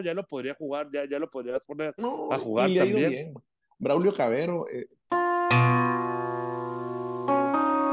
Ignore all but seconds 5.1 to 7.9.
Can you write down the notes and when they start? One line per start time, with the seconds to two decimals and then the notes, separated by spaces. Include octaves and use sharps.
5.12 F4
5.51 B2
7.28 C#4
7.54 D#4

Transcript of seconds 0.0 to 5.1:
Ya lo podría jugar, ya, ya lo podrías poner. No, A jugar y le ha ido también. bien. Braulio Cabero eh,